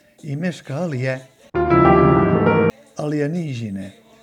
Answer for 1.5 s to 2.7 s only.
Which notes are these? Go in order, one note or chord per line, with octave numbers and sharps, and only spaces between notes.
D#2 F4
C#3 F3 G#3 E4
D#2 G4
C#3 F3 G#3
G#2
E3 A3
A#4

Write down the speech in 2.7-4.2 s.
alienígena,